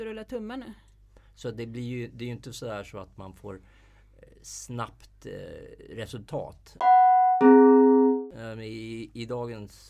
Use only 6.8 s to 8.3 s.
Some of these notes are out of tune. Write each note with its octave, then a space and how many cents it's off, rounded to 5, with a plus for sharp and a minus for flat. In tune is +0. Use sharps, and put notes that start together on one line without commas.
F#5 +0 B5 +0
C4 +0 G#4 +0 A#5 +0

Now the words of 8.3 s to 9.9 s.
Eh, I, I dagens